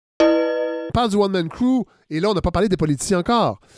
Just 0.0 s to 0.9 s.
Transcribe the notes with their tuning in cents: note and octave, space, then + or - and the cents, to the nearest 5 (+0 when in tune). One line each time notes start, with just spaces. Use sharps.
E4 -5 B4 +0 D#5 -30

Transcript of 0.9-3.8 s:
parle du One Man Crew, et là, on n'a pas parlé des politiciens encore.